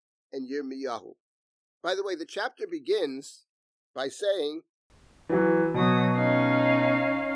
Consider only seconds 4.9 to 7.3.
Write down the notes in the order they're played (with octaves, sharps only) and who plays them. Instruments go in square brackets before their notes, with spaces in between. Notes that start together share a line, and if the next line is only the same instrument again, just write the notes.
[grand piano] E3 F#3
[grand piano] B2 [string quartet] F#3 D#6
[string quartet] C#4 D#4 F5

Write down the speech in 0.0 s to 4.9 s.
and Yirmiyahu. By the way, the chapter begins by saying,